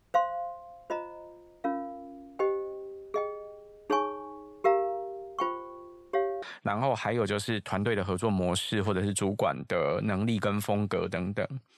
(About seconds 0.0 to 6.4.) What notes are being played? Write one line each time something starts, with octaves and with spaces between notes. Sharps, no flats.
C5 F5 C6
F4 C5 D#5 A#5
C#4 F4 A#4 F5
G4 C5 D#5 G5
G#4 D#5 G5
D#4 G#4 C#5 G#5 C#6
G4 A#4 F5 A#5
F4 C5 G5 C#6
G4 C#5 F5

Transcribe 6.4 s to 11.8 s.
然后还有就是团队的合作模式，或者是主管的能力跟风格等等。